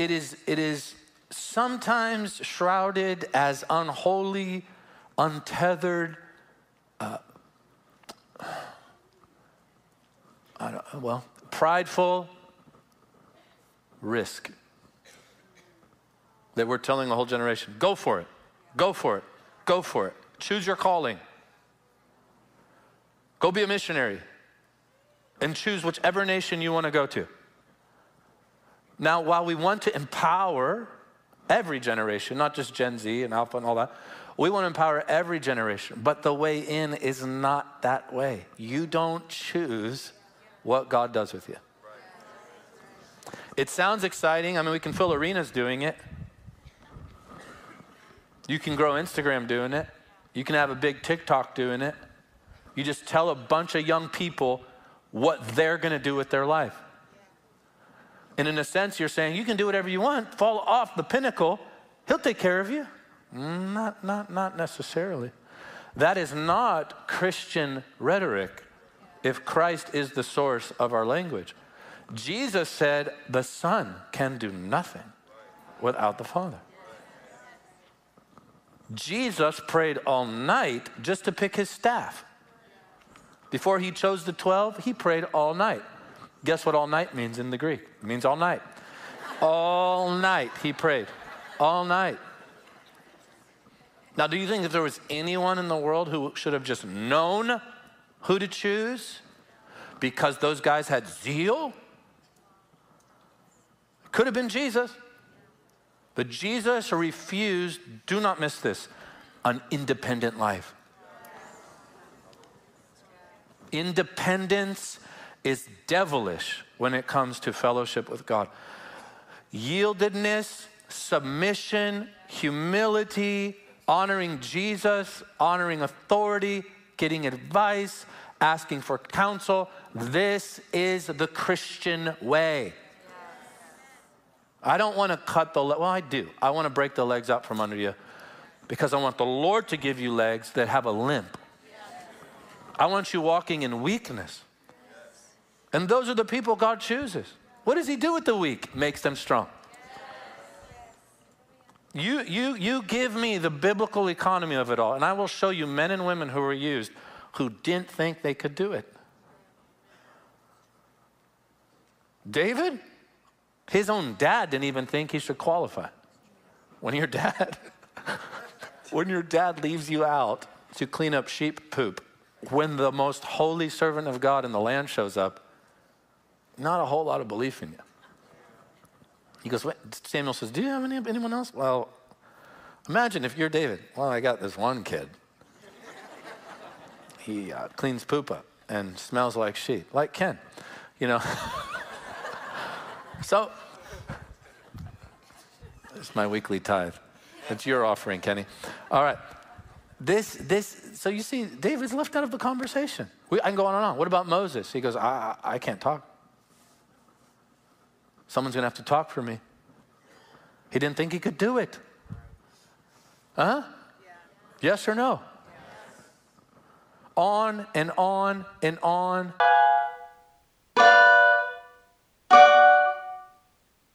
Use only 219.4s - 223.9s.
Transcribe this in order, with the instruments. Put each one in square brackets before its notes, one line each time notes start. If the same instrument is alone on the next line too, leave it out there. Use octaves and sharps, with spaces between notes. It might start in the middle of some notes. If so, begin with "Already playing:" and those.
Already playing: [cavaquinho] B4 F5 G#5 D6
B4 D5 F5
F#4 D5 F#5